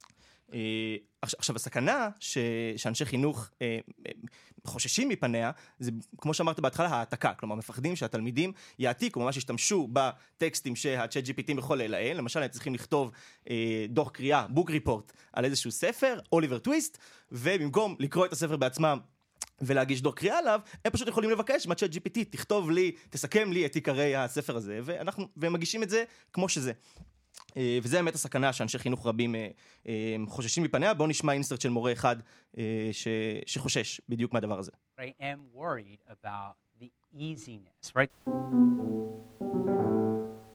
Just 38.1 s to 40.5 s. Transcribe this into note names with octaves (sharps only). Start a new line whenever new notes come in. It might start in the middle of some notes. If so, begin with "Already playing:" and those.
C3 C4
B2 B3
A2 A3
G3
F#3
G3
A2 A3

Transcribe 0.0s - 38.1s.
אה, עכשיו, הסכנה ש, שאנשי חינוך אה, אה, חוששים מפניה, זה כמו שאמרת בהתחלה, העתקה. כלומר, מפחדים שהתלמידים יעתיקו, ממש ישתמשו בטקסטים שה-Chat GPT יכול לעיל. למשל, הם צריכים לכתוב דוח קריאה, book report, על איזשהו ספר, אוליבר טוויסט, ובמקום לקרוא את הספר בעצמם, ולהגיש דוח קריאה עליו, הם פשוט יכולים לבקש מה-Chat GPT, תכתוב לי, תסכם לי את עיקרי הספר הזה, ואנחנו, והם מגישים את זה כמו שזה. אה, וזה באמת הסכנה שאנשי חינוך רבים אה, אה, חוששים מפניה. בואו נשמע אינסרט של מורה אחד שחושש בדיוק מהדבר הזה. I am worried about the easiness, right?